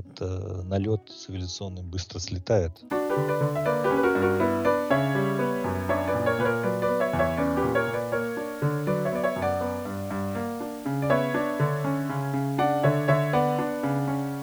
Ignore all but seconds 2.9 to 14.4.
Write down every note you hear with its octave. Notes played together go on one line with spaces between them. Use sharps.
D4 F#4
G4 B4
D3
B4 D5
D3
E5
A#3 B4 D5
G4 B4
C#4
B4
F#4 A#4
G2
F#4 A#4
B3 E4
D4 B4 D5
C#3 C#5 E5
G3
B3
F#2
D4 C#5 E5
B4 D5
A#2
A#4 C#5
A#2 B4
A#4 C#5
F#3 B4 D5
B4 D5
B3
C#5 E5
E2
C#5 E5
C#4 B4 D5
G4 B4
A#2
A#4 C#5
A#2
B4 D5
A#3 A#4 C#5
D4
D3
F#3 B4 D5
C#5 E5
B3 D5
C#5 E5
F#2
D5 F#5
B3
G2
G2
A#3
D4
C#3
D5
B3 C#5 E5
D4
D3
C#4
C#3
C#3
D4 D5 F#5
D3 C#5 E5
D3 C#5 E5
B3 D5 F#5
D4
C#3
C#4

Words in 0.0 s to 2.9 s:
это налет цивилизационный быстро слетает.